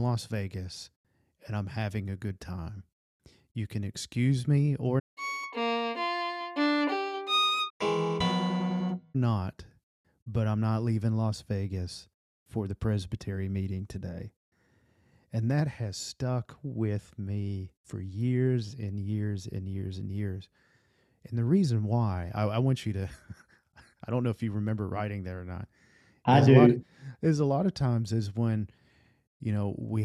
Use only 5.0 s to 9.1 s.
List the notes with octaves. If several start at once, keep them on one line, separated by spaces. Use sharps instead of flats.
C#6
A#3
F4
D4
G4
D#6
D#3 E3 G#3
D#3 F3 F#3 B3 B5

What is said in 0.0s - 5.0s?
Las Vegas, and I'm having a good time. You can excuse me or